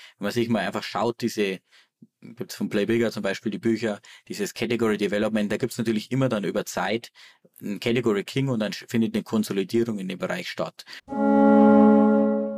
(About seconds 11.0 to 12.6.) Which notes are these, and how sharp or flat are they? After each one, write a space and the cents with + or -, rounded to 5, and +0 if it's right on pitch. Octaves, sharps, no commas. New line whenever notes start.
G#3 +45 C#4 +0